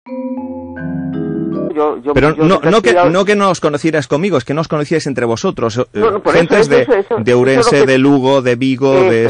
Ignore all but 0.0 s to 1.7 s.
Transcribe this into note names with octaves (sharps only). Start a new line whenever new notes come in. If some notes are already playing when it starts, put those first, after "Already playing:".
B3 C4 C5
F2
D#3 E3 F#3 C4
E3 G3 A3 D#4 E4 G#4
D4 F#4 B4 D5 D#5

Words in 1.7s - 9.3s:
Yo, yo, Pero yo no, no, que, no que no os conocierais conmigo, es que no os conocíais entre vosotros. eh, No, gentes eso, de, eso, eso, de Urense, que- de Lugo, de Vigo, de